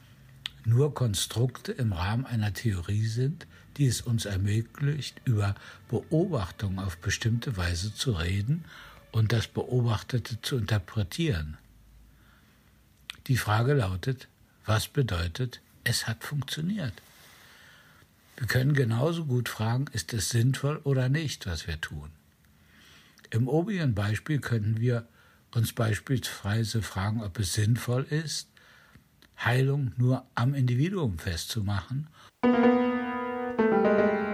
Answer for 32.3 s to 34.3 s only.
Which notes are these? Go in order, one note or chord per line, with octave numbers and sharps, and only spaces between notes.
B3
A#3
B3
A3
G3
G#3
G#3